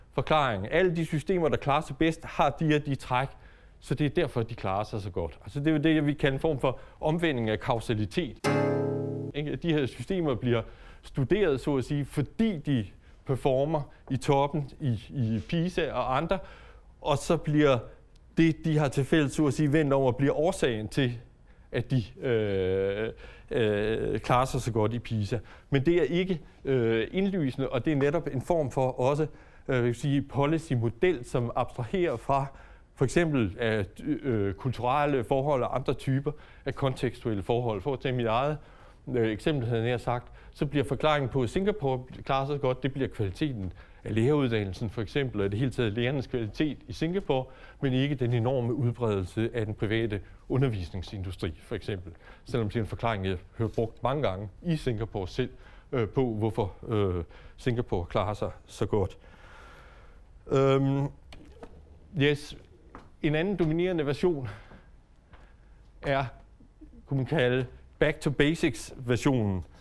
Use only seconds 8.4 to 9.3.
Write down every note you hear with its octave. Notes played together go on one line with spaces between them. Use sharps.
A2 D3 C4 G#4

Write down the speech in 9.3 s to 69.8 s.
Ikke? De her systemer bliver studeret, så at sige, fordi de performer i toppen i, i PISA og andre, og så bliver det, de har til fælles, så at sige, vendt over, bliver årsagen til, at de øh, øh, klarer sig så godt i PISA. Men det er ikke øh, indlysende, og det er netop en form for også øh, vil sige, policy-model, som abstraherer fra for eksempel øh, af øh, kulturelle forhold og andre typer af kontekstuelle forhold. For at tage mit eget øh, eksempel, havde jeg sagt, så bliver forklaringen på, at Singapore klarer sig godt, det bliver kvaliteten af læreruddannelsen for eksempel, og det hele taget lærernes kvalitet i Singapore, men ikke den enorme udbredelse af den private undervisningsindustri for eksempel. Selvom det er en forklaring, jeg har brugt mange gange i Singapore selv, øh, på hvorfor øh, Singapore klarer sig så godt. Øhm, yes, en anden dominerende version er, kunne man kalde, back to basics versionen,